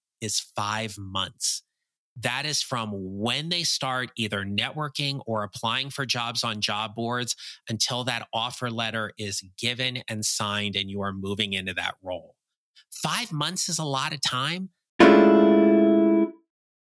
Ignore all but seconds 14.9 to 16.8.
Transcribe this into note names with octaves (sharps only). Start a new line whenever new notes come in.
G#3 A3 C#4 D4 E4 F4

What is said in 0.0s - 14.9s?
is five months. That is from when they start either networking or applying for jobs on job boards until that offer letter is given and signed and you are moving into that role. Five months is a lot of time,